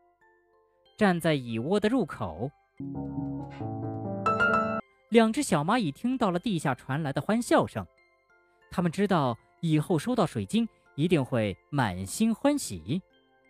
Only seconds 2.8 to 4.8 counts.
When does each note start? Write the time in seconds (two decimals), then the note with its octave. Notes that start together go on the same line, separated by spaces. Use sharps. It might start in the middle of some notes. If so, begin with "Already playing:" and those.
Already playing: C#3 F3
2.95 C#2
3.17 C#3
3.39 C#4
3.60 A2
3.83 A2
4.05 G3
4.26 A3 E6
4.40 F6
4.48 A3
4.54 E6